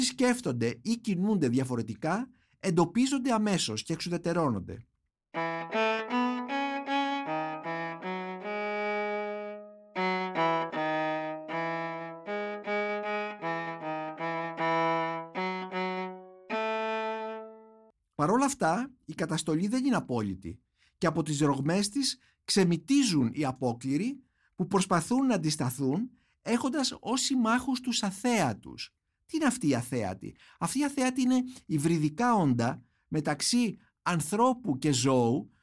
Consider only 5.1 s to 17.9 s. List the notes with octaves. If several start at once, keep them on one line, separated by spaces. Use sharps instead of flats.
E3
A3
B3
C#4
C#4
D#3
E3
F#3
G#3
F#3
E3
D#3
E3
G#3
G#3
G#3
E3
D#3
E3
E3
F#3
F#3
A3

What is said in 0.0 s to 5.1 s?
σκέφτονται ή κινούνται διαφορετικά εντοπίζονται αμέσως και εξουδετερώνονται.